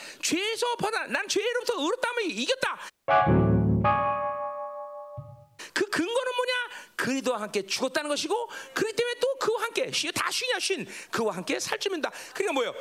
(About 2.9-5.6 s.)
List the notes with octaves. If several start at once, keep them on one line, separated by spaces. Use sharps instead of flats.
C#5 E5 F#5 G#5 D6 F#6
D2 A2 E3 F#3 A3 C4
D5 G#5 C#6 D#6